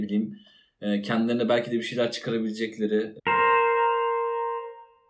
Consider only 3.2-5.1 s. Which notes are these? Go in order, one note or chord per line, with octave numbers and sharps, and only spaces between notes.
A#4 C5